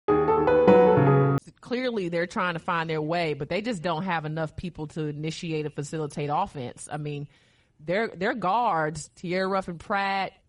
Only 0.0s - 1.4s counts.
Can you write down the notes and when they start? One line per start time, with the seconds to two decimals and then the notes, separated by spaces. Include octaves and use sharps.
0.08 D#2 G#4
0.28 A4
0.38 D#2
0.47 B4
0.67 F#3 B4
0.87 A4
0.97 C#3
1.07 G#4